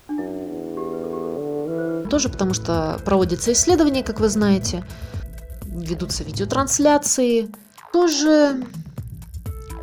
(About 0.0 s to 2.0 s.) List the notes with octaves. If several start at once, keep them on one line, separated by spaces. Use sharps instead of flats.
D4
F#2 E4
E2
G4
B4
A4
G4
A4
D3
E3 B4
C5
B4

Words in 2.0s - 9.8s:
тоже, потому что проводятся исследования, как вы знаете, ведутся видеотрансляции. Тоже...